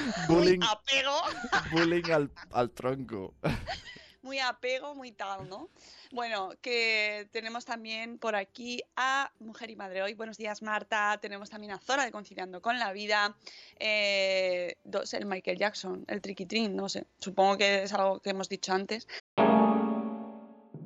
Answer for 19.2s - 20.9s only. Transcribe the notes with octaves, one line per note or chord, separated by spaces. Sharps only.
G3 A3 A#3 C#4 G#4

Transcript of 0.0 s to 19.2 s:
bullying. Muy apego. Bullying al, al tronco. muy apego, muy tal, ¿no? Bueno, que tenemos también por aquí a Mujer y Madre Hoy. Buenos días, Marta. Tenemos también a Zora de Conciliando con la Vida. Eh, dos, el Michael Jackson, el Triquitrin, no sé. Supongo que es algo que hemos dicho antes.